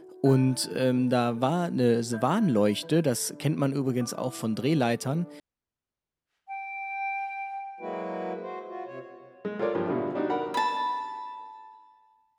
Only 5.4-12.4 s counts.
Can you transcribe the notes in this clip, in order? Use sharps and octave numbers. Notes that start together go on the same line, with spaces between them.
G5
F#3 G#3 A#3 E4 F#4 B4
F#4 C5
F4 F#4
C3 C#5
G#3
F4 A4 A#4 C#5 D5
G2 F3
A#1 B2 D3 G3 E4
G3 D4 D#4 F#4
A#4 D5 F#5 B5
A5 B5